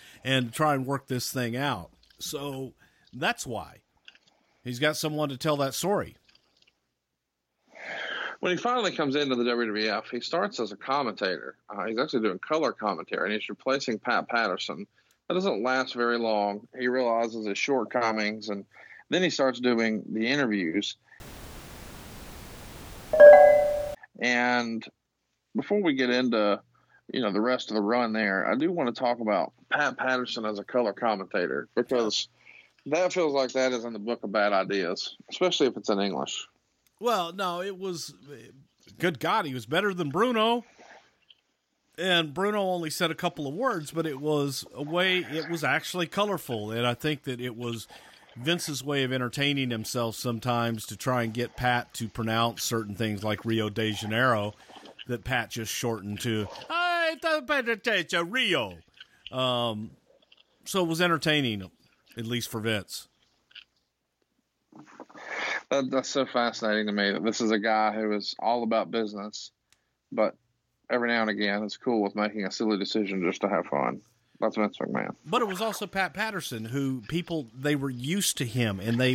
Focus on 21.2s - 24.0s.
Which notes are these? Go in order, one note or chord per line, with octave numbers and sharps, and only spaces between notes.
D#5
D5
C#5
F#5